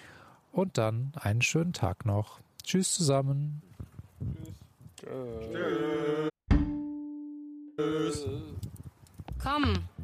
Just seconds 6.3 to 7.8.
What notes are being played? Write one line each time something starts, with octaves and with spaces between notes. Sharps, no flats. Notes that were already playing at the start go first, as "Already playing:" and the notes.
D4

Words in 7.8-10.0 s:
Komm,